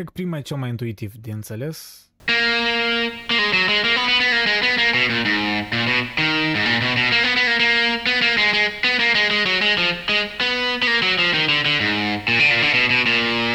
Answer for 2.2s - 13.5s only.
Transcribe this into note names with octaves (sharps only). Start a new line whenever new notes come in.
A#3
A#3
G#3
F#3
G#3
A#3
B3
B3
B3
A#3
G#3
B3
A#3
B2
A#2
G#2
A#2
B2
D#3
G#2
A#2
B2
B2
A#3
B3
B3
A#3
A#3
B3
A#3
G#3
G#3
B3
A#3
G#3
G#3
F#3
G#3
F3
G#3
B3
B3
A#3
F#3
F3
D#3
D3
D3
G#2
A#2
D3
A#2
D3
B2
B2
A#2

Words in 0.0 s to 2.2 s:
că prima e cel mai intuitiv de înțeles,